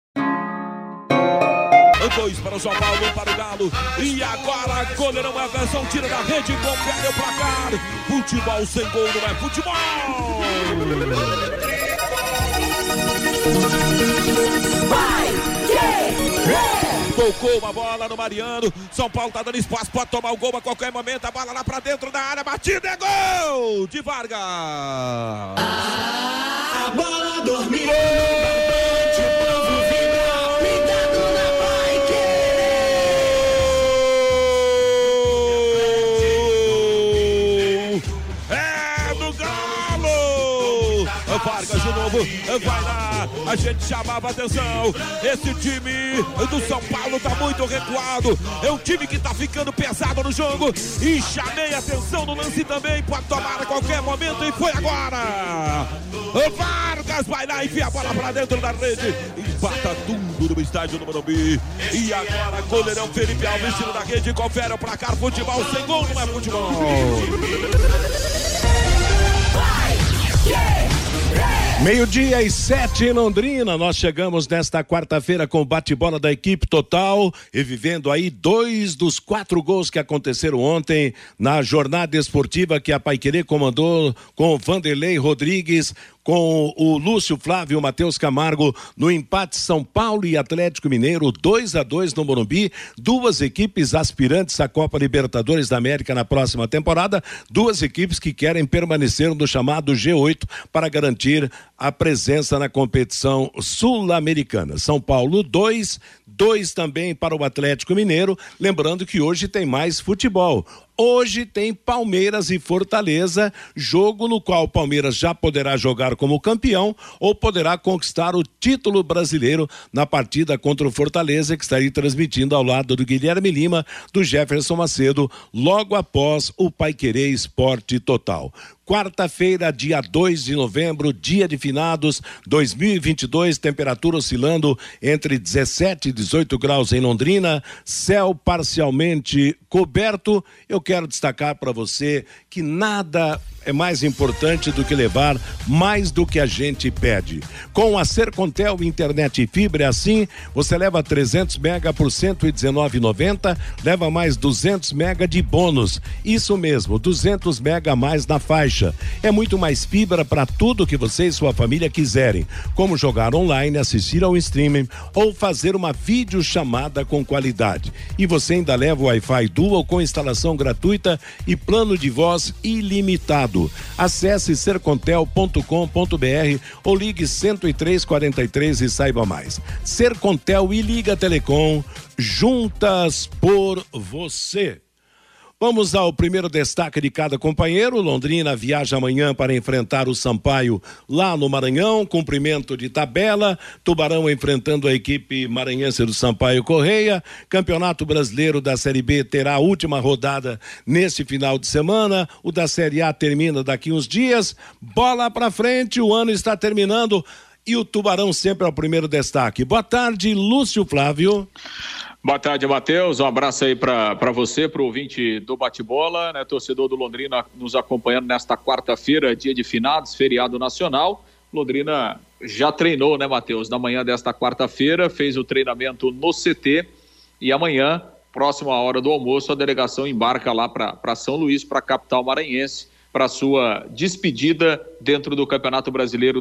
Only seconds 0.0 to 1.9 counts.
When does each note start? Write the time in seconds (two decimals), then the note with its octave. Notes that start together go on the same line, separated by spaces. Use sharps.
0.16 F3 G#3 C#4
1.10 F3 C4 F4 C#5
1.41 D#5
1.72 F5